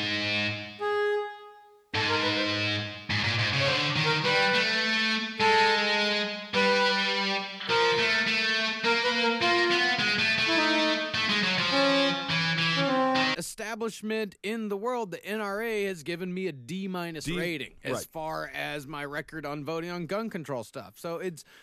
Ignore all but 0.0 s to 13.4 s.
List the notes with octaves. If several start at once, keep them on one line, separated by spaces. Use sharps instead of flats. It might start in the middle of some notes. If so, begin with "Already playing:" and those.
Already playing: G#2
G#4
G#2 A4
A#4
B4
C5
G#2
A#2
G#2
C#3
C#5
D3 C5
D#3
A#4
G3 B4
A3
G#3 A4
G3 B4
F3 A#4
A3
A3
A#3 A#4
B4
A#4
A#3 F4
B3
G#3
A3
A3
E4
D#4
A3
G#3
F#3
F3
C#4
E3
E3
C#4
C4
D#3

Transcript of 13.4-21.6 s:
establishment in the world, the NRA, has given me a D minus rating as right. far as my record on voting on gun control stuff. So it's